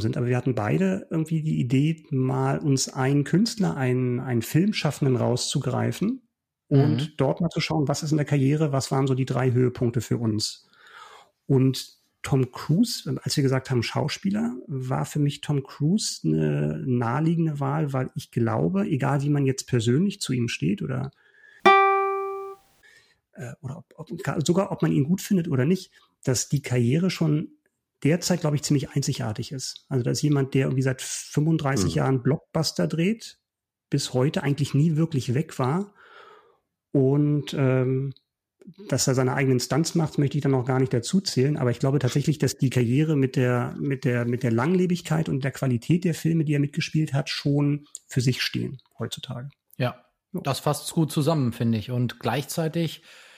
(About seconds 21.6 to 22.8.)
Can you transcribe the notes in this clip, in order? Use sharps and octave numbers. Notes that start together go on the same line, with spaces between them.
G4